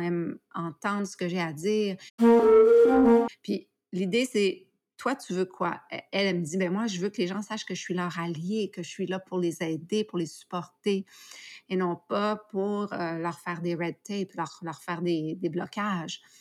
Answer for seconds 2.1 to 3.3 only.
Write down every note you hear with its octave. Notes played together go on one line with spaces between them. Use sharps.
A#3
A4
A#4
C4
A#3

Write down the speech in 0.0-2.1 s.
aiment entendre ce que j'ai à dire.